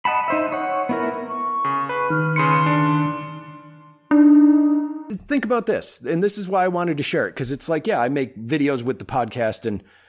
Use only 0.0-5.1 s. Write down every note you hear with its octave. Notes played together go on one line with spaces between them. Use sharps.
D#5 F#5 A5 B5
D#4 C5 E5
C#5 F#5
B3 E4 A#4
C#6
C#3
B4
D#3 F6
C#3 B4 C6 C#7
D4
D4 D#4